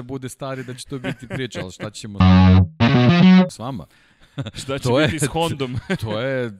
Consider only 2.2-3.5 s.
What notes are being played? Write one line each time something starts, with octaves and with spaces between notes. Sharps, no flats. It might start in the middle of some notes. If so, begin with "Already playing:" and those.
Already playing: F#2
A#2
C#3
B2
F3
F#3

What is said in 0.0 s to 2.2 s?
bude stari, da će to biti priča, ali šta ćemo